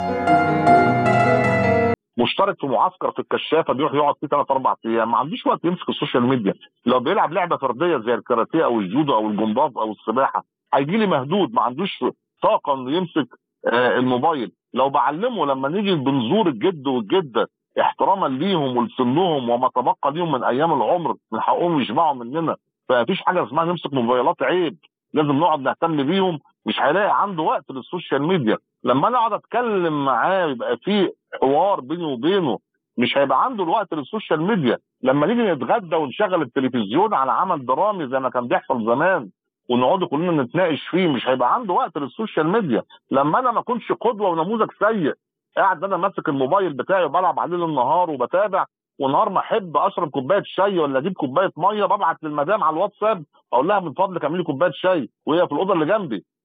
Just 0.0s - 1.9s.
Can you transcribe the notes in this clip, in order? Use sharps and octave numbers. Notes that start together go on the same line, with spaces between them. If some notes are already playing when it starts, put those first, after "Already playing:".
Already playing: F#2 F5
B3
D#3 F5
G#3
B2 F5
B2
G#3 E5
F5
E5
B3
G2 E5
A#3